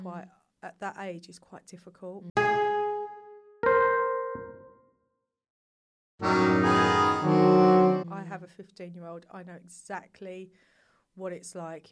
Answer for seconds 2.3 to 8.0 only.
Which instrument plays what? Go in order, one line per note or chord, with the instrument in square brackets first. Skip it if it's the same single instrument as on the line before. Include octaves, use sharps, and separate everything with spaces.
[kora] G#4
[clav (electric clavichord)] A#4 C5
[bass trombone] F#2 [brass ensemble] A2 D#4 [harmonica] F#3 G3 A#4
[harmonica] D#3 B3 G#4
[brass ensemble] D#3 F#4 [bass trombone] F#3 [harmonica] C4 D4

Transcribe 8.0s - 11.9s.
I have mm. a 15 year old. I know exactly what it's like.